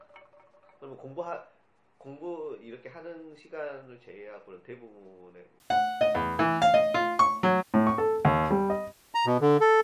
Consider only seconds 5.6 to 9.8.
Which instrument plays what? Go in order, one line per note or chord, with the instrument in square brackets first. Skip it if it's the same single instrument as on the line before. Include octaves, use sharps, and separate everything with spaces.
[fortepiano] F#5
D#5
E2
E3
F5
D#5
F4
C#6
F#3
A2
C#6
A4
D#2
G3
D#5
[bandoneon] A#5
B2
D3
A4